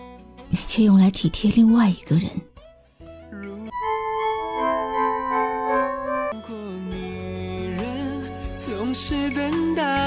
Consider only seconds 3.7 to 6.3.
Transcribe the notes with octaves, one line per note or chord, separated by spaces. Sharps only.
B5
A4 C6
A4
C6
A4 C#6
E4
C4 C6
A4
C4 B5
C4
A4 F#5
C4
C4 C#5
C4
C4 D5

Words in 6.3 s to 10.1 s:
果女人总是等到